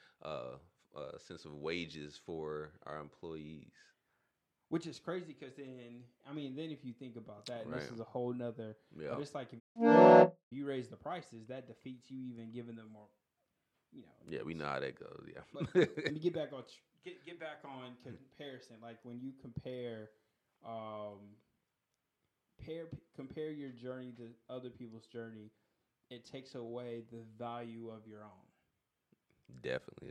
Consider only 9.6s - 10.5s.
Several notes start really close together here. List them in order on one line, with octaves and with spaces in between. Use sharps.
A#3 D4 E3 F#3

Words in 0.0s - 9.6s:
uh, uh, sense of wages for our employees. Which is crazy because then, I mean, then if you think about that, and this is a whole nother. Yeah, it's like if